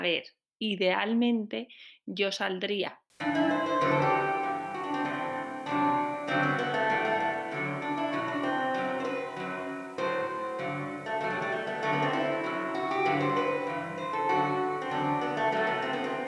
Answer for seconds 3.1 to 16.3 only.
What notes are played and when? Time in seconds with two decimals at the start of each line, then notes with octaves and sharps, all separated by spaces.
3.20 G2 E3 D4
3.35 E4
3.51 C5
3.66 C5
3.81 E2 D3 F#3 B4
3.91 A4
4.02 G4
4.43 G2 E3
4.74 F#4
4.84 D4
4.94 C4
5.05 A2 E3 C4
5.66 E2 C3 F#3 D4
6.27 G2 D3 F#3 C4
6.43 B3
6.59 B3
6.74 A3
6.90 A2 E3 G3
7.05 A3
7.20 B3
7.51 F#2 D3 F#3
7.82 D4
7.97 E4
8.13 E2 B2 F#3 F#4
8.28 D4
8.43 C4
8.74 F#2 F#3
9.00 C5
9.05 B4
9.36 F#2 F#3
9.98 A2 F#3 C5
10.59 G2 D3 F#3
11.06 A3
11.21 E2 B2 F#3 A3
11.30 G3
11.42 G3
11.52 A3
11.67 B3
11.82 F#2 D3 F#3 A3
11.93 B3
12.02 C4
12.13 E4
12.44 F#2 F#3
12.75 F#4
12.91 G4
13.05 G2 D3 F#3 B4
13.20 C5
13.36 B4
13.67 G2 E3
13.98 C5
14.13 A4
14.29 G2 D3 F#3 F#4
14.82 C4
14.90 E2 D3 F#3 D4
15.21 B3
15.37 A3
15.52 A2 F#3 A3
15.67 B3
15.82 C4
15.93 B3
16.04 C4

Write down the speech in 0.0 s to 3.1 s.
ver, idealmente yo saldría